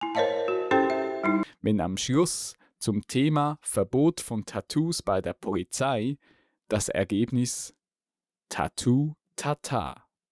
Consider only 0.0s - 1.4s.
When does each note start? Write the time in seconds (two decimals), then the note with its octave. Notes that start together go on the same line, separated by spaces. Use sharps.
0.01 E4 G#5
0.15 A#4 C5 C#5 D#5 F5 A5
0.48 F#4
0.71 C#4 E4 G4 A4 C5 G5
0.90 E5
1.24 G3 D#4 E4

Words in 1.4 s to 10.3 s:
wenn am Schluss zum Thema Verbot von Tattoos bei der Polizei das Ergebnis Tattoo Tata